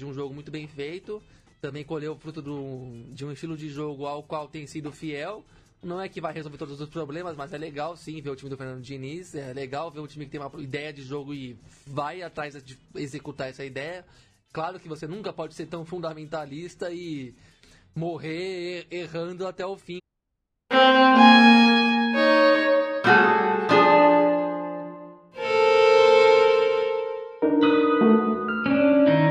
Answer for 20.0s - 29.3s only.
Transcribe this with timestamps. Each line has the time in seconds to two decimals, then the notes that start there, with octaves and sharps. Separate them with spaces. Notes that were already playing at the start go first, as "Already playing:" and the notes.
20.71 C4
21.13 A#3 G#5
22.15 D#4 C#5
23.04 G3 A3 B3 F#4 G#4 A4
23.69 F3 D4 G#4
25.37 A4 A#4 C5
27.42 D4 D#4 A#4
27.63 B4 D#6
28.01 A3 F#4
28.48 F6
28.66 C#4 D4
29.06 D#3 D#4 E4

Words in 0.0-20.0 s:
um jogo muito bem feito, também colheu o fruto do, de um estilo de jogo ao qual tem sido fiel, não é que vai resolver todos os problemas, mas é legal sim ver o time do Fernando Diniz. É legal ver um time que tem uma ideia de jogo e vai atrás de executar essa ideia. Claro que você nunca pode ser tão fundamentalista e morrer errando até o fim